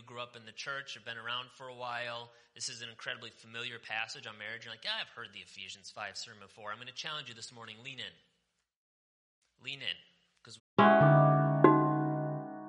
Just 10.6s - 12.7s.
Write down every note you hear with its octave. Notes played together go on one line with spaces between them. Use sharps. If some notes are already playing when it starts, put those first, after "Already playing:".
G#3 C#4 E4 F#4
D3 D#3 D6
D#4 F#4